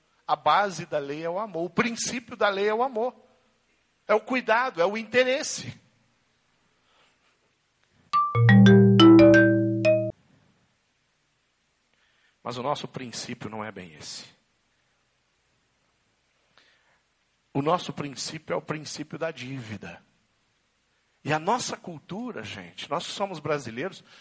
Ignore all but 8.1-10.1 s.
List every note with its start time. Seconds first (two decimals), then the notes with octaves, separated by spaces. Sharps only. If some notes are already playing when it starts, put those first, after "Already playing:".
8.13 D6
8.35 A#2
8.49 G3
8.66 G4
9.00 E4
9.19 D5
9.34 G6
9.85 D#5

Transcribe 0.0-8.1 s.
A base da lei é o amor. O princípio da lei é o amor. É o cuidado, é o interesse.